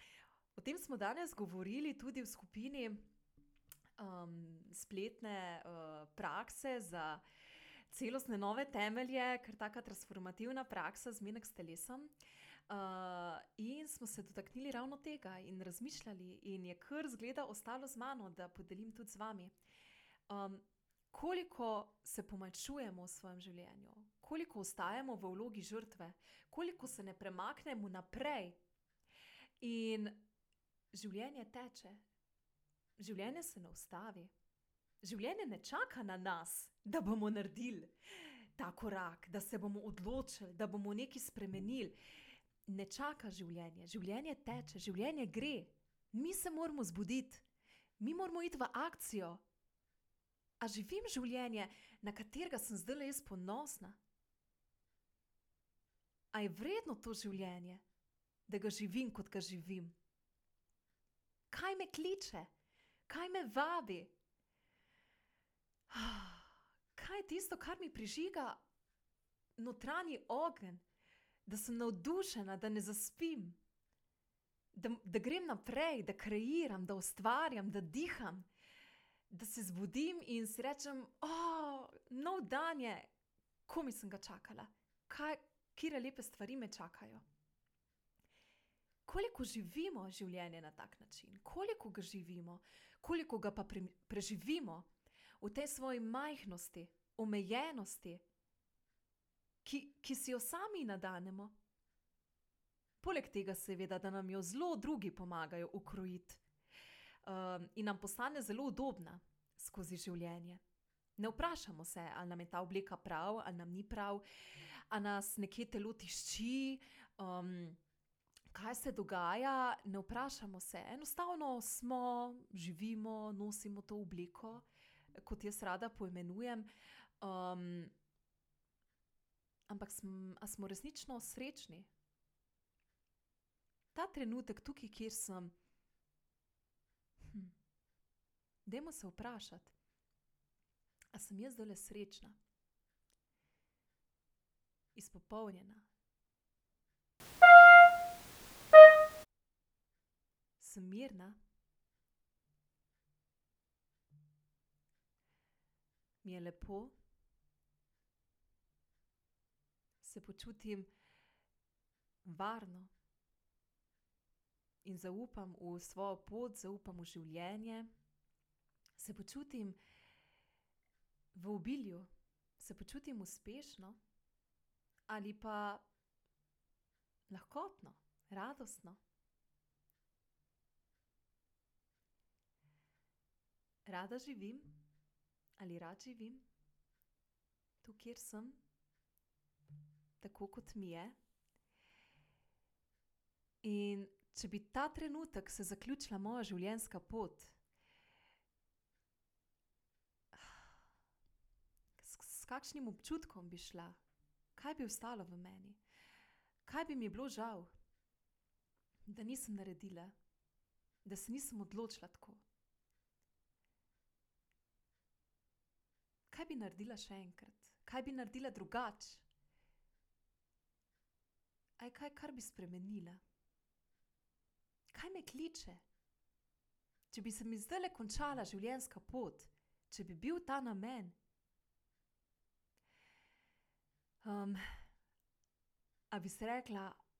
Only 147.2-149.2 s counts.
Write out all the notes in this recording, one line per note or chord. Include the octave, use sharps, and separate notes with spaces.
F5
D#5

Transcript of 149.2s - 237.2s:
sem mirna, mi je lepo, se počutim varno. In zaupam v svojo pot, zaupam v življenje, se počutim v obilju. Se počutim uspešno. Ali pa lahkotno, radostno. Rada živim ali rad živim tu, kjer sem, tako kot mi je. In če bi ta trenutek se zaključila moja življenjska pot, s kakšnim občutkom bi šla, kaj bi ostalo v meni, kaj bi mi bilo žal, da nisem naredila, da se nisem odločila tako. Kaj bi naredila še enkrat, kaj bi naredila drugače? Aj kaj, kar bi spremenila? Kaj me kliče? Če bi se mi zdaj le končala življenjska pot, če bi bil ta namen, Um, a bi si rekla,